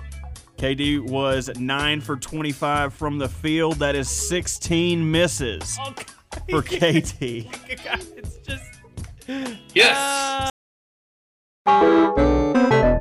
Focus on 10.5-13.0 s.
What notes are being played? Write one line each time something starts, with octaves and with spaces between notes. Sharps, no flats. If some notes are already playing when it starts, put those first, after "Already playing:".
G3 G#5 C#6
E4 G#4 B4
B1 D3 C#5
B3 C4
C3 A3 D5 A5
E1 B2 D#5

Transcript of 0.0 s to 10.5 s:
KD was 9 for 25 from the field. That is 16 misses Oh, for KD. it's just. Yes.